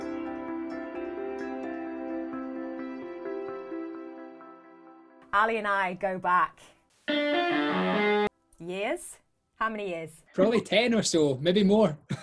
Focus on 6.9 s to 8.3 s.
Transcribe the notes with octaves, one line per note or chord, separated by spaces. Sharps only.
D4
F4
D3
F#2
G#3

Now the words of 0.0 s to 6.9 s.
Ali and I go back